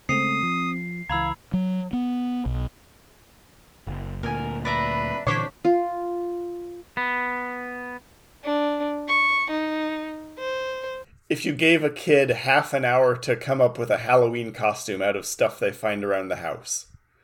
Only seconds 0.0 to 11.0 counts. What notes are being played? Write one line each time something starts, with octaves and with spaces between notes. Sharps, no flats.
C#3 G#3 A3 C4 D#6 C7
F3
C#2 E3 F5 A#5 B5 E6 G#6
F#3
B3
B1
F#1
D2 A#2 A#4 G#5
D4 B4 E5 A#5 B5
A#2 D3 E3 D4 C5 C#5 D6 B6
F4
B3
D4
C#6
D#4
C5